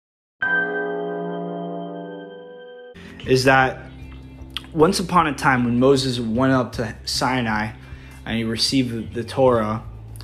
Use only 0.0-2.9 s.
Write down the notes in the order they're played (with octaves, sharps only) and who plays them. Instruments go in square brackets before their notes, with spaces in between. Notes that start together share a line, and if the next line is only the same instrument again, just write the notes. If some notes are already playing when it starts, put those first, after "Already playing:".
[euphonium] G2 [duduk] F3 [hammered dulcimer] B3 G4 G#4 [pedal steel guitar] G6